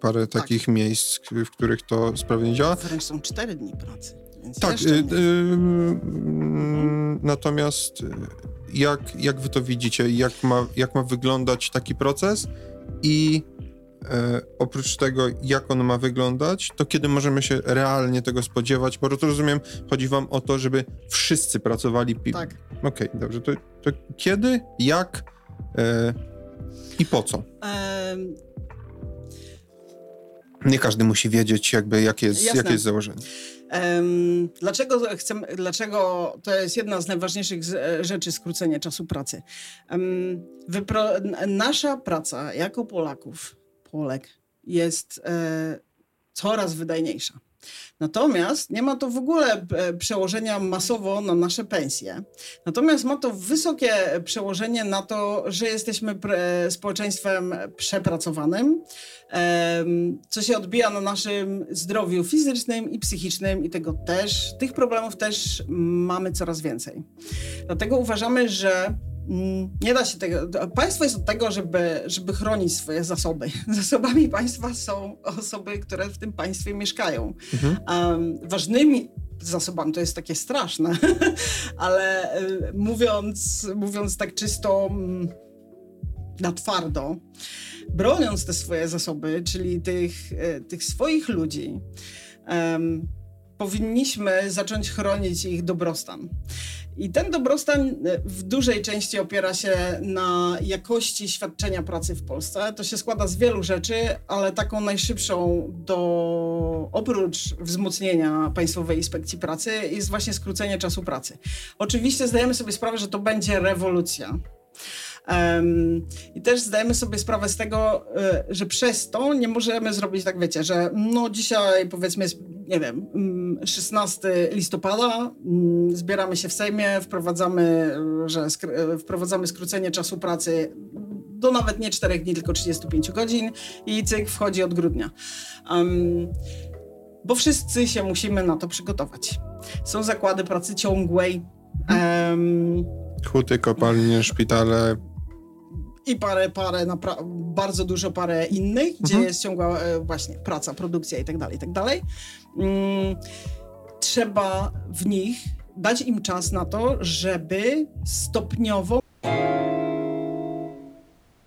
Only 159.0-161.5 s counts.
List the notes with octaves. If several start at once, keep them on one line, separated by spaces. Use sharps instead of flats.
D#3 C#4 E4 F4 G#4 F5